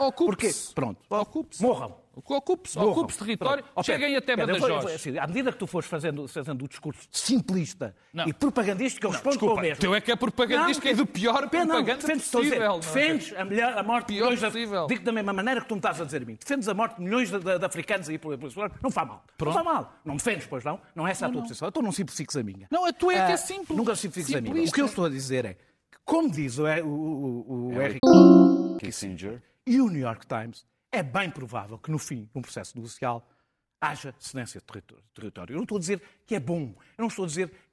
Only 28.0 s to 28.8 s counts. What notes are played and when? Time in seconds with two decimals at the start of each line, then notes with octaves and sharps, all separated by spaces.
28.03 C4
28.06 F4
28.10 E4
28.13 F#3
28.17 C#4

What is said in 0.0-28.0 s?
ocupe-se. Porque, pronto, Ocupe-se. morram. Ocupe-se, ocupe-se território, Pronto. Cheguem até Pedro, eu vou- Badajoz. assim, À medida que tu fores fazendo, fazendo o discurso simplista Não. e propagandístico, eu respondo desculpa, com o mesmo. teu é que é propagandístico, é do pior não, propaganda defendes, estou a dizer, possível, não é? Defendes a, mulher, a morte de Pior milhões de- possível. Digo da mesma maneira que tu me estás a dizer a mim. Defendes a morte de milhões de, de- de africanos aí por, por, por Não faz mal. Pronto. Não faz mal. Não defendes, pois não? Não é essa a tua posição. Então não simplifiques a minha. Não, a tua é que é Ah, simples. Nunca simplifiques a minha. O que eu estou a dizer é que, como diz o, o, o, o Henry